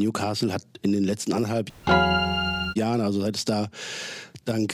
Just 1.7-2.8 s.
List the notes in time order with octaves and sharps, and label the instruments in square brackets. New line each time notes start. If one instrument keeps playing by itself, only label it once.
[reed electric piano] E2 F#3 [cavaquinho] G#4 F5 B5 [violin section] F6